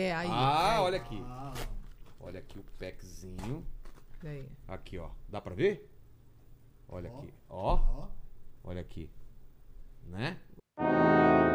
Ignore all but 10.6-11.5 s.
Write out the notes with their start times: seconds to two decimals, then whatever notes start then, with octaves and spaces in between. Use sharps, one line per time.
10.80 E2 A2 C3 D#4 F#4 F#5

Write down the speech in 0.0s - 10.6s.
é, aí, ah, aí. olha aqui. Ah, Olha aqui o packzinho. Daí. Aqui, ó. Dá pra ver? Olha Ó. aqui. Ó, ó. olha aqui. Né?